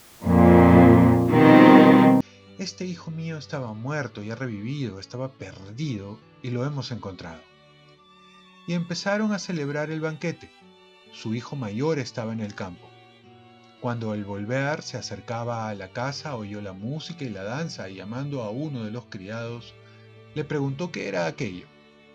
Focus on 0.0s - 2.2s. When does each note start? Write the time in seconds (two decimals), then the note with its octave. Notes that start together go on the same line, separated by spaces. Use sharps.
0.24 F2 A#2
1.29 B2 D#3 F3 G3 C4